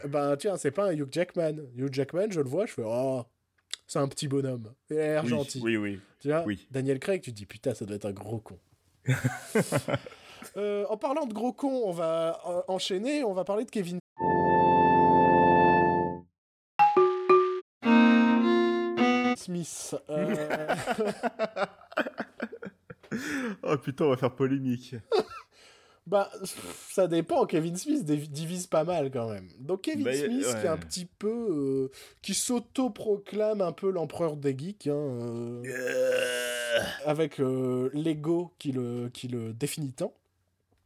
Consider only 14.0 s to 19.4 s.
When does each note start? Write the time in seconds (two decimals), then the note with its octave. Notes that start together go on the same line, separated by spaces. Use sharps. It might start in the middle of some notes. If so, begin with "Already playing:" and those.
14.20 G1 F2 C3 F4 A5
16.79 G#5
16.97 F#4
17.29 F#4
17.83 A#3 C4 D#4
18.41 F4
18.96 B3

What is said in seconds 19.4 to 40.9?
Smith. Euh, Oh putain, on va faire polémique. Bah, ça dépend. Kevin Smith div- divise pas mal quand même. Donc Kevin Bah, Smith, ouais. qui est un petit peu, euh, qui s'auto-proclame un peu l'empereur des geeks, hein, euh, avec euh, l'ego qui le, qui le définit tant.